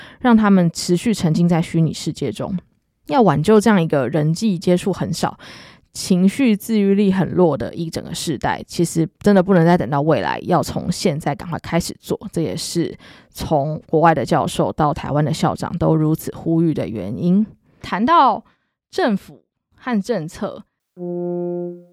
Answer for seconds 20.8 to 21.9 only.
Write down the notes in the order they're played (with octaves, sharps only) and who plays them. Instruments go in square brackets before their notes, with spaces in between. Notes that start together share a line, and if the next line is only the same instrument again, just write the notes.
[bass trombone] F3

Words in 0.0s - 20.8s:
让他们持续沉浸在虚拟世界中。要挽救这样一个人际接触很少，情绪自愈力很弱的一整个世代，其实真的不能再等到未来，要从现在赶快开始做。这也是从国外的教授到台湾的校长都如此呼吁的原因。谈到政府和政策，